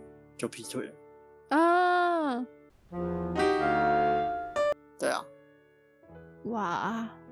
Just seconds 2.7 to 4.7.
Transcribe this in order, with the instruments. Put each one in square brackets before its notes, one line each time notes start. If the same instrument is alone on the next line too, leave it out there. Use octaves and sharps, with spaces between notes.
[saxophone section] E2 F3
[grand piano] D#4 F#4 G4
[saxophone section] D2 F5
[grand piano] D5